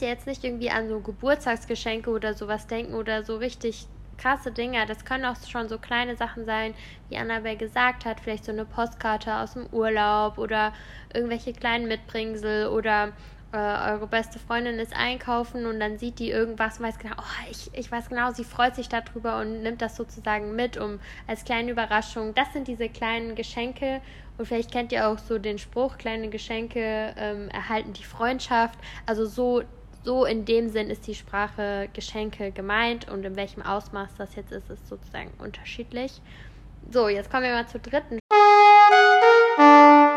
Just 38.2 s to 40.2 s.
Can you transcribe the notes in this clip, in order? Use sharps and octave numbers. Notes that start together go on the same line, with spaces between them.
G#4
F#5
A#4
D4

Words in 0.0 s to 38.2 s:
ihr jetzt nicht irgendwie an so Geburtstagsgeschenke oder sowas denken oder so richtig krasse Dinge. Das können auch schon so kleine Sachen sein, wie Annabelle gesagt hat, vielleicht so eine Postkarte aus dem Urlaub oder irgendwelche kleinen Mitbringsel oder äh, eure beste Freundin ist einkaufen und dann sieht die irgendwas und weiß genau, oh, ich, ich weiß genau, sie freut sich darüber und nimmt das sozusagen mit, um als kleine Überraschung. Das sind diese kleinen Geschenke und vielleicht kennt ihr auch so den Spruch, kleine Geschenke ähm, erhalten die Freundschaft. Also so, so in dem Sinn ist die Sprache Geschenke gemeint und in welchem Ausmaß das jetzt ist, ist sozusagen unterschiedlich. So, jetzt kommen wir mal zur dritten